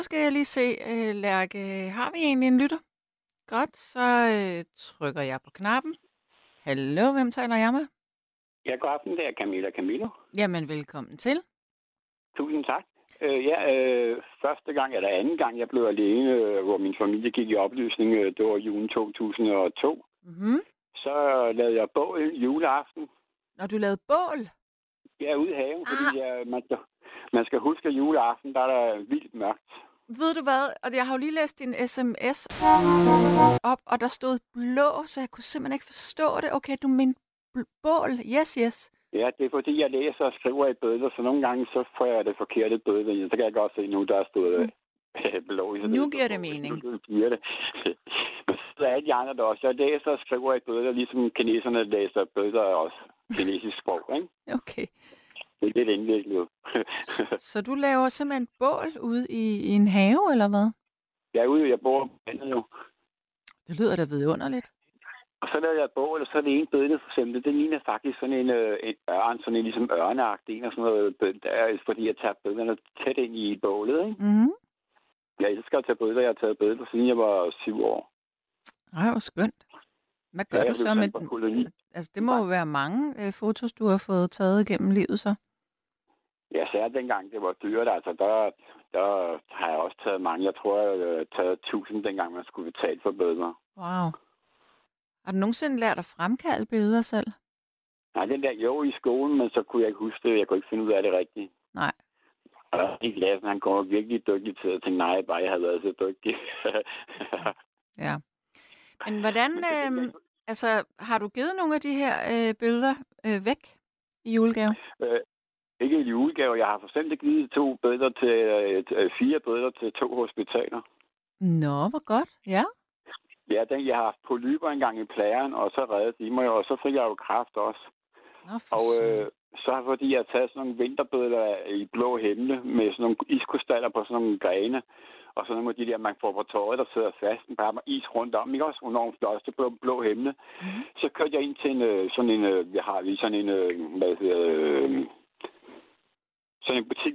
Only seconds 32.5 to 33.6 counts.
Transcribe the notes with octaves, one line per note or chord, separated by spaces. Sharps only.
D#4 F#4
F3
D4 F4
A#3 B3 D#4
A#3 D4
B2 B3 D#4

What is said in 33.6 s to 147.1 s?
op, og der stod blå, så jeg kunne simpelthen ikke forstå det. Okay, du mente bl- bål. Yes, yes. Ja, det er fordi, jeg læser og skriver i bødler, så nogle gange så får jeg det forkerte bødler. Så kan jeg godt se nu, der er stået mm. blå i. så Nu det- giver det mening. Nu giver det. Men så er de andre der også. Jeg læser og skriver i bødler, ligesom kineserne læser bødler også. Kinesisk sprog, ikke? Okay. Det er lidt indviklet. Så du laver simpelthen bål ude i, i en have, eller hvad? jeg er ude, jeg bor på landet jo. Det lyder da vidunderligt. Og så lavede jeg et bål, og så er det ene bødle, for eksempel, det ligner faktisk sådan en, øh, en ørn, sådan en ligesom ørneagtig en og sådan noget, der er, fordi jeg tager bødlerne tæt ind i bålet, ikke? Mm-hmm. Jeg elsker at tage bødler, jeg har taget bødler, siden jeg var syv år. Ej, hvor skønt. Hvad gør Ja, ja, du så med... Altså, det må jo være mange øh, fotos, du har fået taget gennem livet, så. Ja, så dengang det var dyrt, altså der, der har jeg også taget mange. Jeg tror, jeg har taget tusind, dengang man skulle betale for bødler. Wow. Har du nogensinde lært at fremkalde billeder selv? Nej, den der jo i skolen, men så kunne jeg ikke huske det. Jeg kunne ikke finde ud af det rigtigt. Nej. Og i klassen, han kommer virkelig dygtig til at tænke, nej, bare jeg havde været så dygtig. Ja. Men hvordan... Øh, altså, har du givet nogle af de her øh, billeder øh, væk i julegave? Øh, ikke i julegave. Jeg har for eksempel givet to bødler til, øh, fire bødler til to hospitaler. Nå, hvor godt. Ja. Ja, den, jeg har haft polyper engang i plæren, og så reddede de mig, og så fik jeg jo kraft også. Nå, Og øh, så fordi jeg taget sådan nogle vinterbødler i blå himmel med sådan nogle iskrystaller på sådan nogle grene, og så nogle af de der, man får på tøjet, der sidder fast, en par is rundt om, ikke også? Enormt flot, det blå, blå himmel. Mhm. Så kørte jeg ind til en, øh, sådan en, øh, jeg har lige sådan en, øh, hvad hedder øh, sådan en butik,